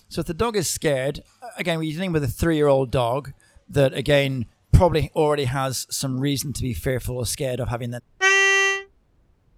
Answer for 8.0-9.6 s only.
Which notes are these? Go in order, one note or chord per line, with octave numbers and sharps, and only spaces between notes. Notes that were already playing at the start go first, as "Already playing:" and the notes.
G4